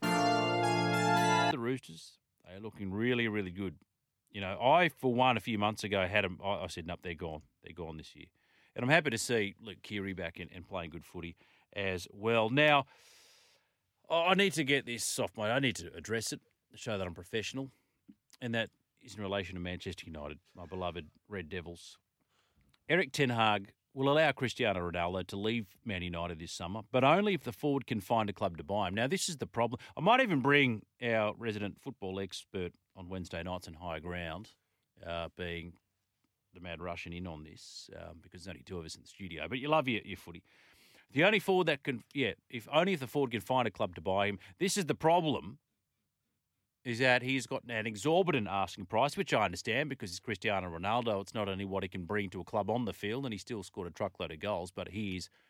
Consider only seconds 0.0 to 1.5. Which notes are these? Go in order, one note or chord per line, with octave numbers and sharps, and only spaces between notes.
A#2 F3 A3 D4 F5
G#5
A5
B5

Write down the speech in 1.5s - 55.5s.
The Roosters, they're looking really, really good. You know, I for one a few months ago had them. I, I said, "Nope, they're gone. They're gone this year," and I'm happy to see Luke Keary back and, and playing good footy as well. Now, I need to get this off my. I need to address it show that I'm professional, and that is in relation to Manchester United, my beloved Red Devils. Erik Ten Hag will allow Cristiano Ronaldo to leave Man United this summer, but only if the forward can find a club to buy him. Now, this is the problem. I might even bring our resident football expert on Wednesday nights in higher ground, uh, being the Mad Russian, in on this um, because there's only two of us in the studio. But you love your, your footy. The only forward that can, yeah, if only if the forward can find a club to buy him. This is the problem is that he's got an exorbitant asking price, which I understand because he's Cristiano Ronaldo. It's not only what he can bring to a club on the field, and he still scored a truckload of goals, but he is